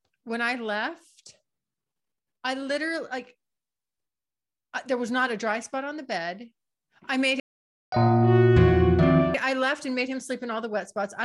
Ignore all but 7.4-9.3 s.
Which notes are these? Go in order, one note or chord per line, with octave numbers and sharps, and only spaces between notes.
A#2 D#5 F#5
F#4
E2 E3 F3
D#3 F3 C4 D5 E5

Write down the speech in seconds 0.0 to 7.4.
when I left, I literally like there was not a dry spot on the bed. I made